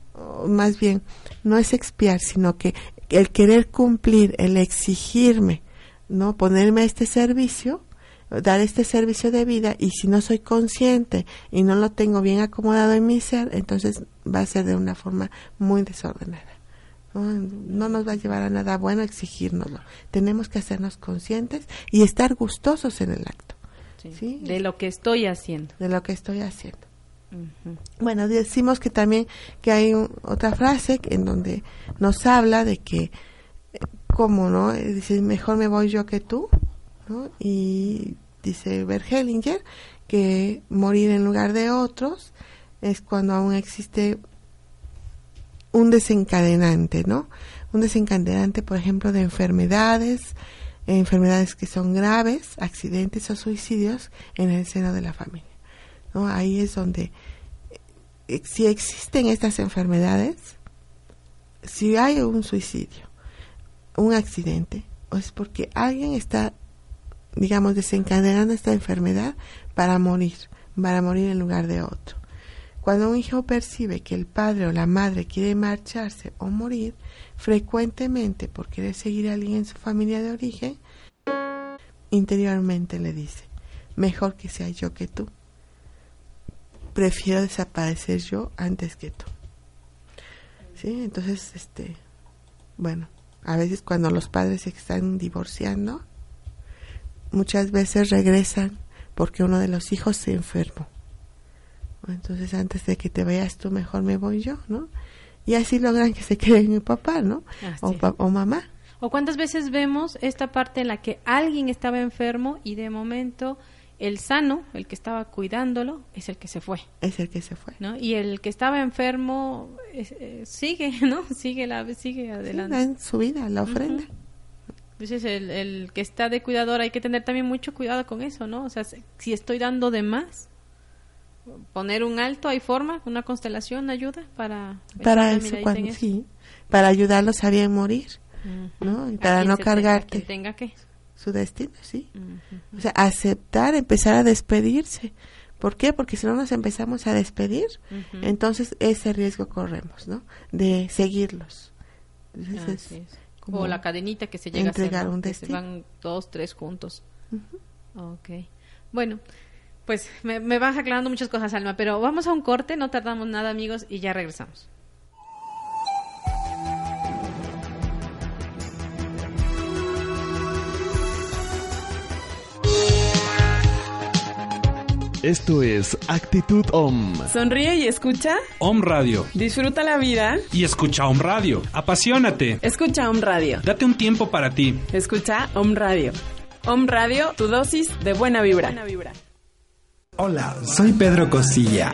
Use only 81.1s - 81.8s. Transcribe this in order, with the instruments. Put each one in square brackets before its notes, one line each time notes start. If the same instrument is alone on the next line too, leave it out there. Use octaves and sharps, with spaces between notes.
[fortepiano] C#4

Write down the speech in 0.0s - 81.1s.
más bien no es expiar sino que el querer cumplir el exigirme no ponerme a este servicio dar este servicio de vida y si no soy consciente y no lo tengo bien acomodado en mi ser entonces va a ser de una forma muy desordenada no, nos va a llevar a nada bueno exigirnoslo. Tenemos que hacernos conscientes y estar gustosos en el acto. De lo que estoy haciendo. De lo que estoy haciendo. Bueno, decimos que también que hay otra frase en donde nos habla de que, como no? Dice, mejor me voy yo que tú, ¿no? Y dice Bergelinger que morir en lugar de otros es cuando aún existe un desencadenante, ¿no? Un desencadenante, por ejemplo, de enfermedades, enfermedades que son graves, accidentes o suicidios en el seno de la familia. ¿no? Ahí es donde, eh, si existen estas enfermedades, si hay un suicidio, un accidente, o es porque alguien está, digamos, desencadenando esta enfermedad para morir, para morir en lugar de otro. Cuando un hijo percibe que el padre o la madre quiere marcharse o morir, frecuentemente por querer seguir a alguien en su familia de origen,